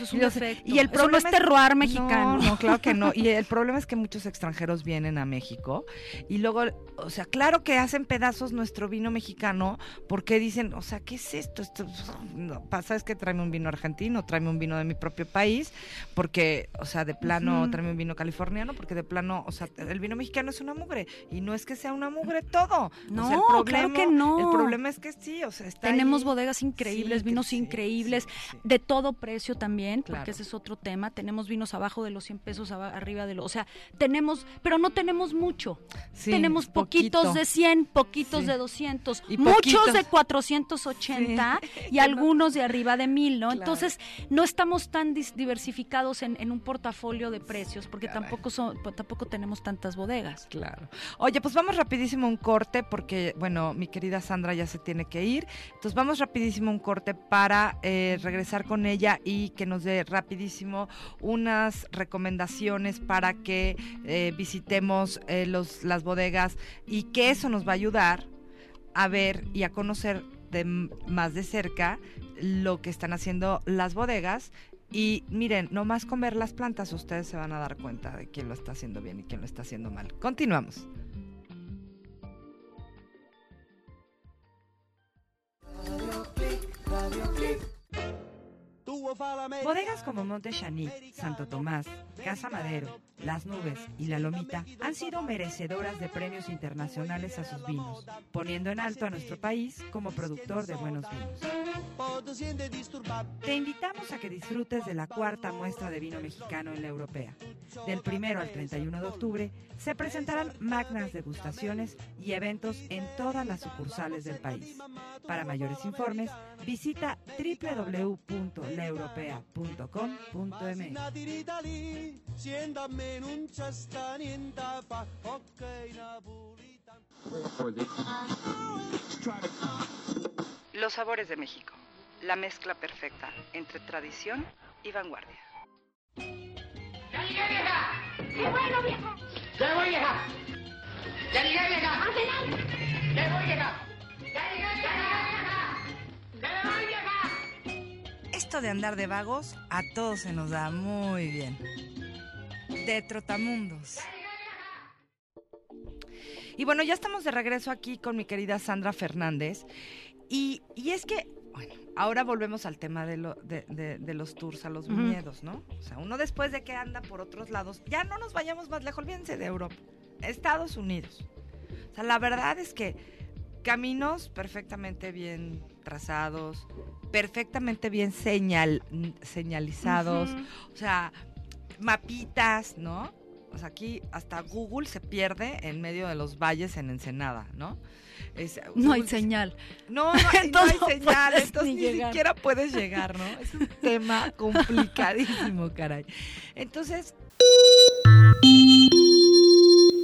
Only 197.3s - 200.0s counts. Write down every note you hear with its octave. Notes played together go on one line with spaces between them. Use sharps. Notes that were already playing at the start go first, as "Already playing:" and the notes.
B4
A2
C4
F4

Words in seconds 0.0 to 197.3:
es un defecto. Y el Eso problema no es terroir mexicano. No, no, claro que no. Y el problema es que muchos extranjeros vienen a México y luego, o sea, claro que hacen pedazos nuestro vino mexicano porque dicen, o sea, ¿qué es esto? Esto no, pasa es que tráeme un vino argentino, tráeme un vino de mi propio país, porque, o sea, de plano Ujú. tráeme un vino californiano, porque de plano, o sea, el vino mexicano es una mugre y no es que sea una mugre todo. O sea, No, claro que no. El problema es que sí, o sea, está Tenemos ahí. bodegas increíbles, Sí, vinos sí, increíbles, sí. de todo precio también, Claro. porque ese es otro tema. Tenemos vinos abajo de los 100 pesos, arriba de los... O sea, tenemos, pero no tenemos mucho. Sí, tenemos poquito. poquitos de 100, poquitos Sí. de 200, Y muchos poquitos. de 480 y algunos de arriba de 1000, ¿no? Claro. Entonces, no estamos tan diversificados en, en un portafolio de precios, porque Caray. tampoco, son, pues, tampoco tenemos tantas bodegas. Claro. Oye, pues vamos rapidísimo a un corte porque, bueno, mi querida Sandra ya se tiene que ir. Entonces vamos rapidísimo a un corte para eh, regresar con ella y que nos dé rapidísimo unas recomendaciones para que eh, visitemos eh, los, las bodegas y que eso nos va a ayudar a ver y a conocer de más de cerca lo que están haciendo las bodegas y miren, nomás con ver las plantas ustedes se van a dar cuenta de quién lo está haciendo bien y quién lo está haciendo mal. Continuamos. Bodegas como Monte Chanic, Santo Tomás, Casa Madero, Las Nubes y La Lomita han sido merecedoras de premios internacionales a sus vinos, poniendo en alto a nuestro país como productor de buenos vinos. Te invitamos a que disfrutes de la cuarta muestra de vino mexicano en la europea. Del primero al 31 de octubre se presentarán magnas degustaciones y eventos en todas las sucursales del país. Para mayores informes, visita www.laeuropea.com.mx. Los sabores de México. La mezcla perfecta entre tradición y vanguardia. ¡Ya llegué, vieja! ¡Qué bueno, viejo! ¡Ya voy, vieja! ¡Ya llegué, vieja! ¡Ya voy, vieja! ¡Ya llegué, vieja! De andar de vagos a todos se nos da muy bien. De Trotamundos. Y bueno, ya estamos de regreso aquí con mi querida Sandra Fernández. Y, y es que, bueno, ahora volvemos al tema de, lo- de, de- de los tours a los viñedos, ¿no? O sea, uno después de que anda por otros lados, ya no nos vayamos más lejos, olvídense de Europa, Estados Unidos. O sea, la verdad es que caminos perfectamente bien trazados, perfectamente bien señal, señalizados, o sea, mapitas, ¿no? O sea, aquí hasta Google se pierde en medio de los valles en Ensenada, ¿no? Es- No hay señal. No, no, hay- no hay no señal, entonces ni ni, llegar. siquiera puedes llegar, ¿no? Es un tema complicadísimo, caray. Entonces,